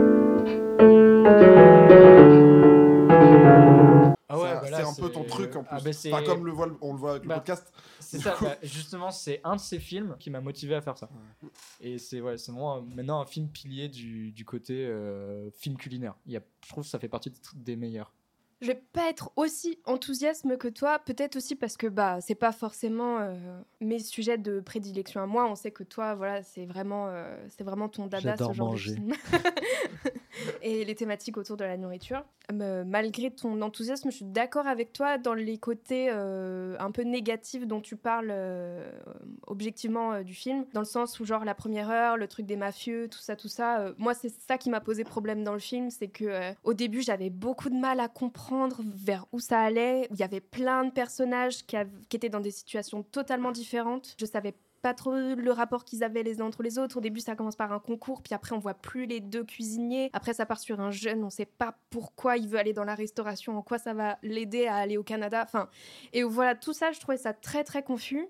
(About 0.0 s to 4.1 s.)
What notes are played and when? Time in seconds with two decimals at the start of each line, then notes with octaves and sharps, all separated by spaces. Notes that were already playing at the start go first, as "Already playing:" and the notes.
Already playing: A3 B3 D4
0.79 A3
1.25 G#3
1.41 F#3
1.57 E3
1.89 F#3
2.04 E3
2.17 D3
2.62 D3
3.09 E3
3.20 D3
3.32 D3
3.44 C#3
3.54 D3
3.66 C#3
3.78 D3
3.89 E3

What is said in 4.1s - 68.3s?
Ah ouais, c'est bah c'est un peu ton truc en plus. Ah bah, Enfin, comme le voit, on le voit avec le Bah, podcast. C'est ça, bah, justement, c'est un de ces films qui m'a motivé à faire ça. Et c'est ouais, vraiment euh, maintenant un film pilier du, du côté euh, film culinaire. Il y a, je trouve que ça fait partie des meilleurs. Je vais pas être aussi enthousiaste que toi, peut-être aussi parce que bah c'est pas forcément euh, mes sujets de prédilection à moi. On sait que toi, voilà, c'est vraiment, euh, c'est vraiment ton dada J'adore ce genre manger. de film. Et les thématiques autour de la nourriture. Euh, malgré ton enthousiasme, je suis d'accord avec toi dans les côtés euh, un peu négatifs dont tu parles euh, objectivement du film, dans le sens où genre la première heure, le truc des mafieux, tout ça, tout ça. moi, c'est ça qui m'a posé problème dans le film, c'est que au début, j'avais beaucoup de mal à comprendre vers où ça allait. Il y avait plein de personnages qui, qui étaient dans des situations totalement différentes. Je savais pas trop le rapport qu'ils avaient les uns entre les autres. Au début, ça commence par un concours, puis après, on voit plus les deux cuisiniers. Après, ça part sur un jeune, on sait pas pourquoi il veut aller dans la restauration, en quoi ça va l'aider à aller au Canada. Enfin, et voilà, tout ça, je trouvais ça très très confus.